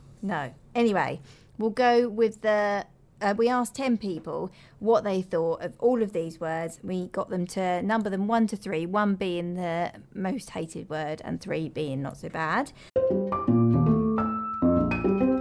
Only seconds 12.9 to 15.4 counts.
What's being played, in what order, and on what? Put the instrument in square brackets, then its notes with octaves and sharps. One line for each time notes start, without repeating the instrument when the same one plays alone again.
[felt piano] C5
G3
D6
A#2
D#2
A3
E6
F2
A#1
D#7
G3
C4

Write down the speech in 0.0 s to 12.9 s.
no. Anyway, we'll go with the. Uh, we asked ten people what they thought of all of these words. We got them to number them one to three, one being the most hated word and three being not so bad.